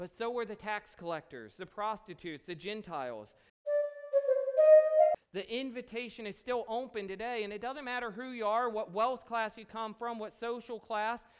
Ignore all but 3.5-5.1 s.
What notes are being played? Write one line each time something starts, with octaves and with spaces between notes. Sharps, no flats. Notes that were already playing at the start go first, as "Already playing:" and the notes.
D5
C#5
C5
D#5
F5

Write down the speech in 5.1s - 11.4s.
The invitation is still open today, and it doesn't matter who you are, what wealth class you come from, what social class,